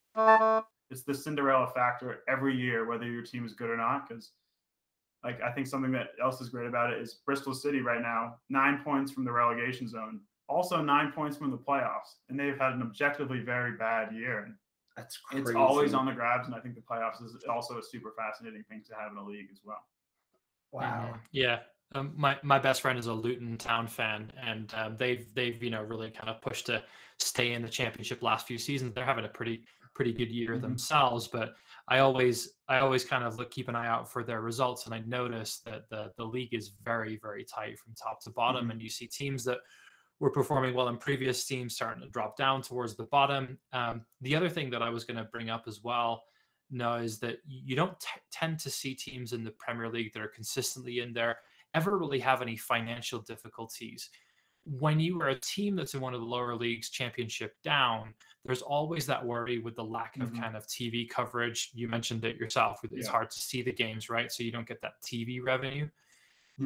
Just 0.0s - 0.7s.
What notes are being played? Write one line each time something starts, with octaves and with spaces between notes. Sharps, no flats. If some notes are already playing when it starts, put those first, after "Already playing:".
A3
A5
A3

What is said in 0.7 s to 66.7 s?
it's the Cinderella factor every year, whether your team is good or not. Because, like, I think something that else is great about it is Bristol City right now, nine points from the relegation zone, also nine points from the playoffs, and they've had an objectively very bad year. That's crazy. It's always on the grabs, and I think the playoffs is also a super fascinating thing to have in a league as well. Wow. Yeah. Um, my my best friend is a Luton Town fan, and um, they've they've you know really kind of pushed to stay in the championship last few seasons. They're having a pretty pretty good year mm-hmm. themselves, but I always I always kind of look keep an eye out for their results, and I notice that the the league is very very tight from top to bottom, mm-hmm. and you see teams that were performing well in previous teams starting to drop down towards the bottom. Um, the other thing that I was going to bring up as well now is that you don't t- tend to see teams in the Premier League that are consistently in there ever really have any financial difficulties when you are a team that's in one of the lower leagues championship down there's always that worry with the lack of mm-hmm. kind of tv coverage you mentioned it yourself it's yeah. hard to see the games right so you don't get that tv revenue mm-hmm.